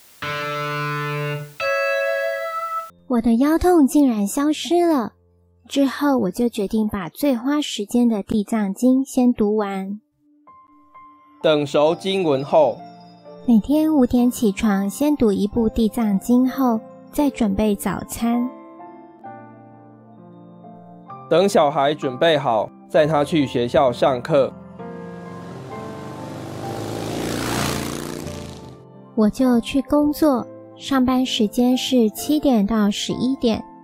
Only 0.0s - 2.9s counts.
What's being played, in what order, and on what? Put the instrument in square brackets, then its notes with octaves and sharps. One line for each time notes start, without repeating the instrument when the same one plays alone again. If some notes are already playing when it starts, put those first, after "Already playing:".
[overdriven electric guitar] D3
[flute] C#5 [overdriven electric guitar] E5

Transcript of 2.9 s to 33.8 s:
我的腰痛竟然消失了。之后我就决定把最花时间的《地藏经》先读完。等熟经文后，每天五点起床，先读一部《地藏经》后，再准备早餐。等小孩准备好，载他去学校上课，我就去工作。上班时间是七点到十一点，